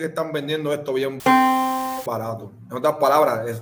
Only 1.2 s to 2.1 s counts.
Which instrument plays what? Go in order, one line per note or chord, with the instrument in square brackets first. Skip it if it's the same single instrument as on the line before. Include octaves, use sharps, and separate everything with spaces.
[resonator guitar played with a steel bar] C4